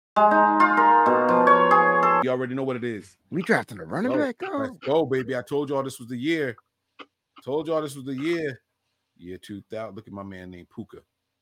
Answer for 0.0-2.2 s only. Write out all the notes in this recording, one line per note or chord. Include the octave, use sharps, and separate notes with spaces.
G#3
D#4
F4
A#4
B2
F3
C#5
G#4
A4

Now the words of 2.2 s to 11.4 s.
You already know what it is. We drafting a running Go. back. Oh, Let's go, baby. I told y'all this was the year. Told y'all this was the year. Year 2000. Look at my man named Pooka.